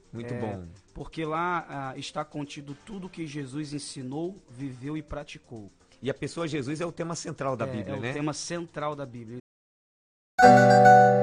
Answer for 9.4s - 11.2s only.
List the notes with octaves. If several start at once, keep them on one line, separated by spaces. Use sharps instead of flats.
F#5
B2 G3 B3 G5
F#5
G5
F#5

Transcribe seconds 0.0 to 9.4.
Muito é, bom. Porque lá ah, está contido tudo que Jesus ensinou, viveu e praticou. E a pessoa Jesus é o tema central da é, Bíblia, é né? É o tema central da Bíblia.